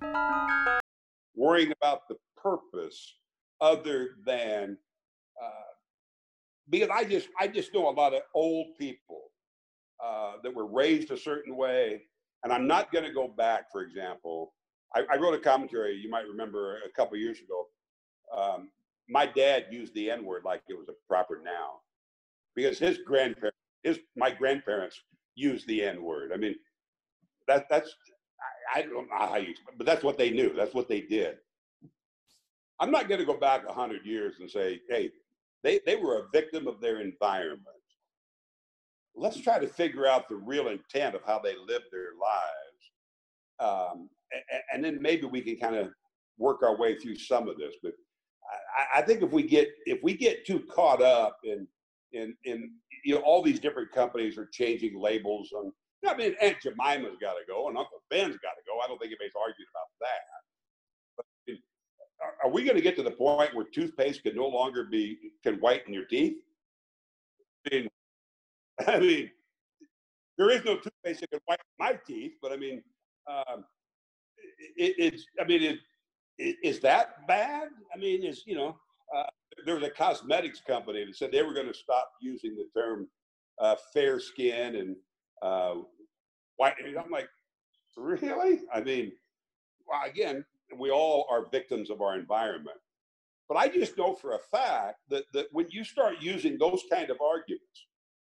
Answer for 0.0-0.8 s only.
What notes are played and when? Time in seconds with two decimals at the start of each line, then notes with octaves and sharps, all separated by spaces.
0.02 D4 D#5
0.14 A5 B5 F6
0.29 C#4 D#6
0.48 F6 G6 G#6 C#7
0.66 B4 F#5 D#6 F#6 G#6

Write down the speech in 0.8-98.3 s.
worrying about the purpose, other than uh, because I just I just know a lot of old people uh, that were raised a certain way, and I'm not going to go back. For example, I, I, wrote a commentary you might remember a couple years ago. Um, my dad used the N word like it was a proper noun because his grandparents, his my grandparents used the N word. I mean, that that's I, I don't know how you, but that's what they knew. That's what they did. I'm not going to go back a hundred years and say, hey, they they were a victim of their environment. Let's try to figure out the real intent of how they lived their lives, um, and, and then maybe we can kind of work our way through some of this. But I, I think if we get if we get too caught up in in in you know all these different companies are changing labels on. I mean, Aunt Jemima's got to go, and Uncle Ben's got to go. I don't think anybody's arguing about that. But are, we going to get to the point where toothpaste can no longer be can whiten your teeth? I mean, I mean, there is no toothpaste that can whiten my teeth, but I mean, um, it, it's. I mean, it, is that bad? I mean, is you know, uh, there was a cosmetics company that said they were going to stop using the term uh, fair skin and uh. And I'm like, really? I mean, well, again, we all are victims of our environment. But I just know for a fact that, that when you start using those kind of arguments,